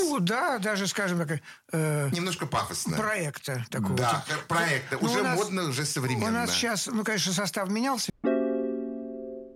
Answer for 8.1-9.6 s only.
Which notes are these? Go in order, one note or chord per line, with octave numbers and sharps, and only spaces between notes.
A#3 C#4 F#4 G4 C5 E5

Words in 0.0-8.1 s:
Ну, да, даже, скажем так, э, Немножко пафосно. проекта такого. Да, типа. проекта. Ну, Уже нас- модно, уже современно. У нас сейчас, ну, конечно, состав менялся